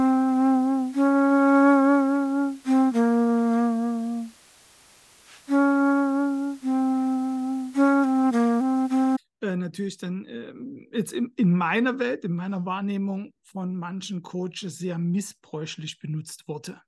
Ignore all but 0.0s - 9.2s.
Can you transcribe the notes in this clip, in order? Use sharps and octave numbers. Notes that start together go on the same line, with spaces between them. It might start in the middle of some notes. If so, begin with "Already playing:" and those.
Already playing: C4
C#4
C4
A#3
C#4
C4
C#4
C4
A#3
C4
C4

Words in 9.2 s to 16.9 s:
äh, natürlich dann äh, jetzt in, in, meiner Welt, in meiner Wahrnehmung von manchen Coaches sehr missbräuchlich benutzt wurde.